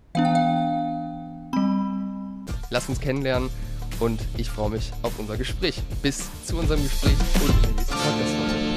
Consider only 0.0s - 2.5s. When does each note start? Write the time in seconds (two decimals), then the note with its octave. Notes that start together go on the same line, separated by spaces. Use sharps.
0.15 E3 B3 D4 F5
0.25 G5
0.35 F5
1.53 G3 C4 B5